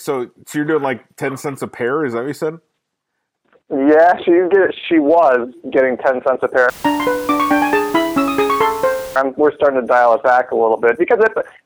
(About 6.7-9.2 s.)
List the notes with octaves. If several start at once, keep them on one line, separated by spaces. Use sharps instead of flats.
D4 A#5
C6
B4
D4 D6
C#6
D4 G5
G#5
G#4 A5
E4 B5
C#4 E6
D#6
G#4 D#6
C#6
A4 C6
C5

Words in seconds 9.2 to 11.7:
I'm, we're starting to dial it back a little bit because at